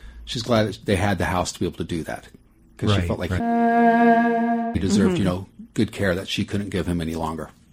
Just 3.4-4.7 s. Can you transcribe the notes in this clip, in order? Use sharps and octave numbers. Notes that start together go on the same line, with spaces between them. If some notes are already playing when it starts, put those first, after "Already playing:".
Already playing: A#3